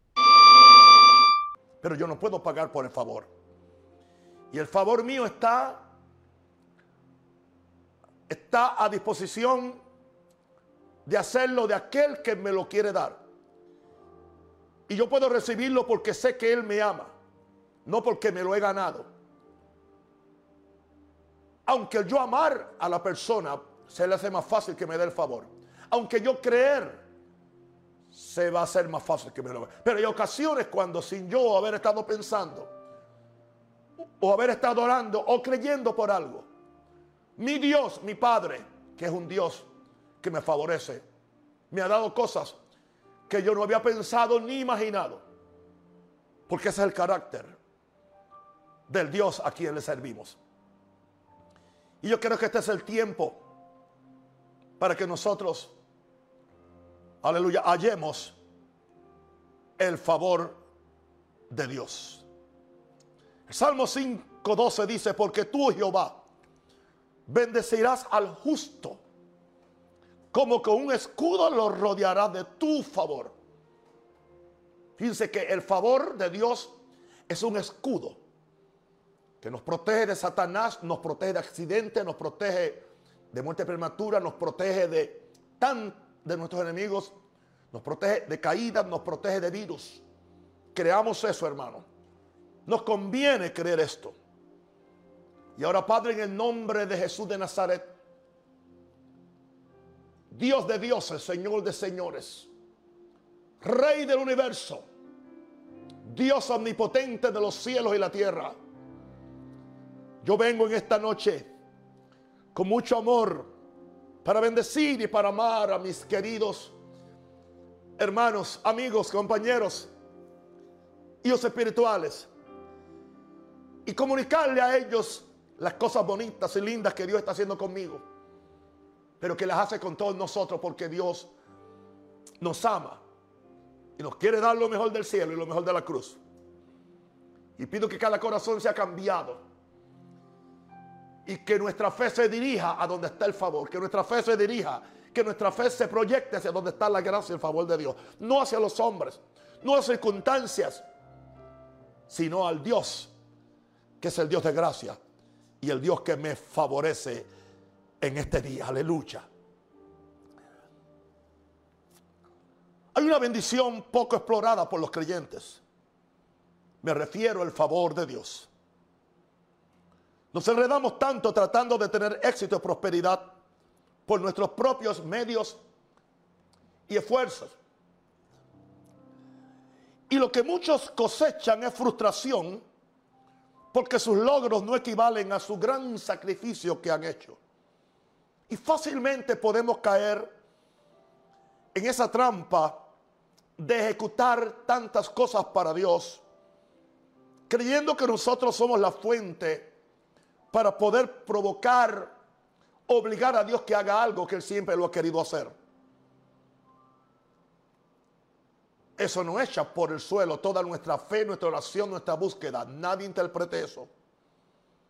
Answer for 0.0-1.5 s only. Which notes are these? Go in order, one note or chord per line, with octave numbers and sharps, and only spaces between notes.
D6